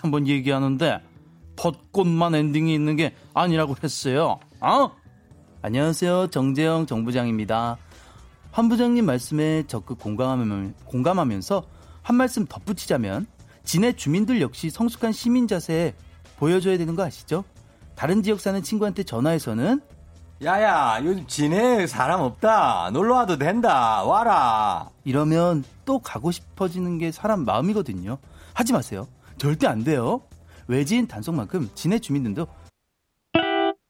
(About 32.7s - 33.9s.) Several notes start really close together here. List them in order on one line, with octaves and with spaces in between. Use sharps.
E4 F#5 G4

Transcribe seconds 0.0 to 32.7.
한번 얘기하는데 벚꽃만 엔딩이 있는 게 아니라고 했어요. 어? 안녕하세요. 정재영 정부장입니다. 한 부장님 말씀에 적극 공감하면서 한 말씀 덧붙이자면 진해 주민들 역시 성숙한 시민 자세 보여줘야 되는 거 아시죠? 다른 지역 사는 친구한테 전화해서는 야야 요즘 진해 사람 없다 놀러 와도 된다 와라 이러면 또 가고 싶어지는 게 사람 마음이거든요 하지 마세요 절대 안 돼요 외지인 단속만큼 진해 주민들도